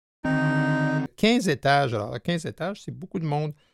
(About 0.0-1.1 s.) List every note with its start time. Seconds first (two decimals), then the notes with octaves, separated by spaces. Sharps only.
0.25 D3 D#3 C4 D#4